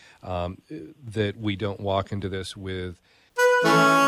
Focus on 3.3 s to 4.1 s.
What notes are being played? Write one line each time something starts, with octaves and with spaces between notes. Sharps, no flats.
B4
E3 A3 C#4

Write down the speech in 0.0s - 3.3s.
um, that we don't walk into this with